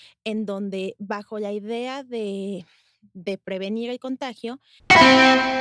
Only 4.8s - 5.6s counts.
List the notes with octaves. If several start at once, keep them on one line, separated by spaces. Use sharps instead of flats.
F#4
E4
C4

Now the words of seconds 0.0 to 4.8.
en donde bajo la idea de, de prevenir el contagio,